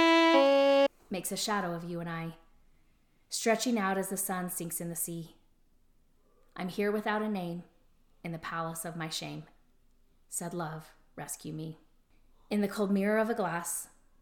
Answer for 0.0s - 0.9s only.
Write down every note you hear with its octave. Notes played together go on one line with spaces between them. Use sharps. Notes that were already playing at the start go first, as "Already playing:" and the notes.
Already playing: E4
C#4